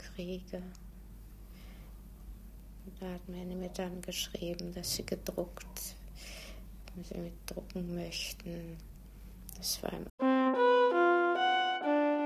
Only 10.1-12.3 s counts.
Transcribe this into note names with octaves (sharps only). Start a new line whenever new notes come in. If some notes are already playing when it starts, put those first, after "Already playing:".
C4
B4
F4
F#5
D4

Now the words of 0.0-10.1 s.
Kriege. Und da hat man mir dann geschrieben, dass sie gedruckt, sie mitdrucken möchten. Das war im